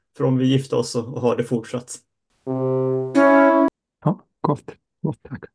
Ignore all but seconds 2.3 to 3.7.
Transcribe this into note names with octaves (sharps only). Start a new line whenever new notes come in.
C3
C#4 E4